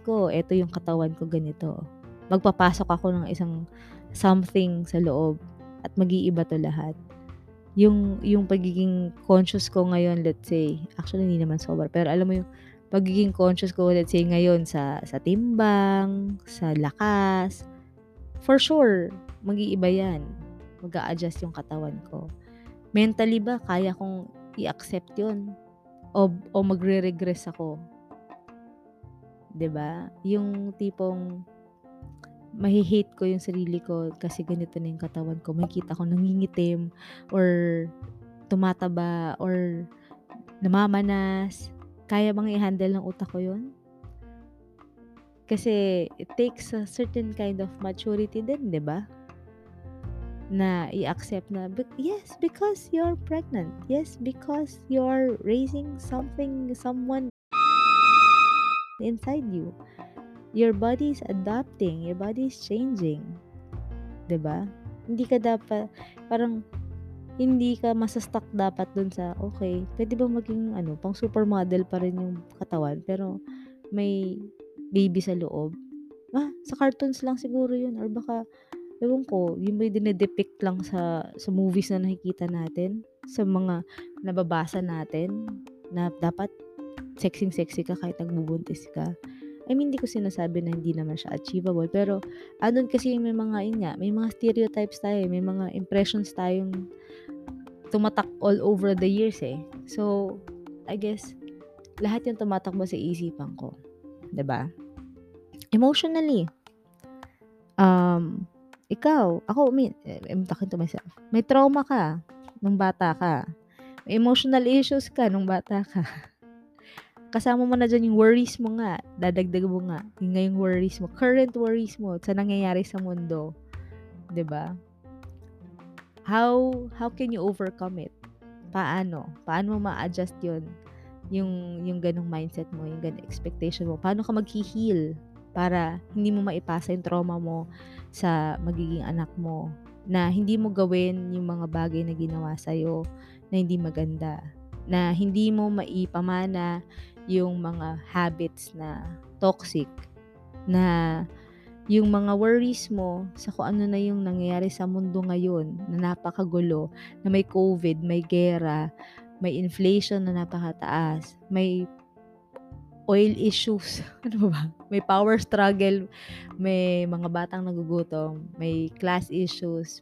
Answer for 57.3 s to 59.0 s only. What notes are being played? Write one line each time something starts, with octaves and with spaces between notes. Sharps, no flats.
D#6 E6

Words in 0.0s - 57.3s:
ko, ito yung katawan ko ganito. Magpapasok ako ng isang something sa loob at mag-iiba to lahat. Yung yung pagiging conscious ko ngayon, let's say, actually hindi naman sobra, pero alam mo yung pagiging conscious ko, let's say ngayon sa sa timbang, sa lakas, for sure, mag-iiba 'yan. Mag-a-adjust yung katawan ko. Mentally ba kaya kong i-accept 'yon? O o magre-regress ako? 'Di ba? Yung tipong mahi-hate ko yung sarili ko kasi ganito na yung katawan ko. Makikita ko nangingitim or tumataba or namamanas. Kaya bang i-handle ng utak ko yun? Kasi it takes a certain kind of maturity din, 'di ba? Na i-accept na yes, because you're pregnant. Yes, because you're raising something someone